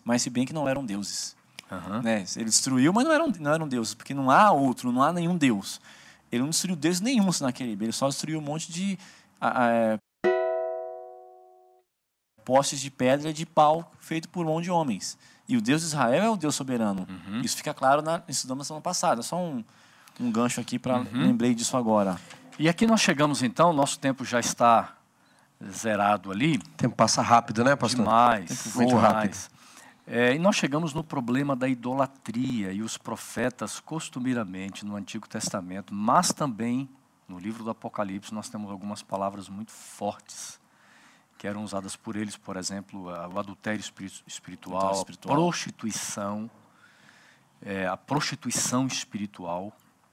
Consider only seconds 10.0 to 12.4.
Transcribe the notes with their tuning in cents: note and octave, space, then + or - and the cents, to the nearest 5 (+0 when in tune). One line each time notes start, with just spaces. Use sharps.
F#4 -5 B4 +0 E5 -25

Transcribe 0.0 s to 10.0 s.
mas se bem que não eram deuses. Uhum. Né? Ele destruiu, mas não eram, não eram deuses, porque não há outro, não há nenhum deus. Ele não destruiu Deus nenhum naquele ele só destruiu um monte de é,